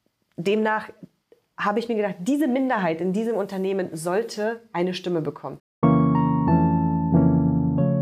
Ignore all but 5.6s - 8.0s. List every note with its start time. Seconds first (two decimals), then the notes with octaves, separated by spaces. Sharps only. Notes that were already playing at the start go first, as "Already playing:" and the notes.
5.83 F2 C#3 E3 A#3 C#4 C#6
6.15 A#5
6.47 F2 E3 A3 C#4 A5
7.13 F2 C#3 E3 A#3 C#4
7.77 C#3 F3 A3 C#5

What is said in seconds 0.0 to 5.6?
demnach habe ich mir gedacht, diese Minderheit in diesem Unternehmen sollte eine Stimme bekommen.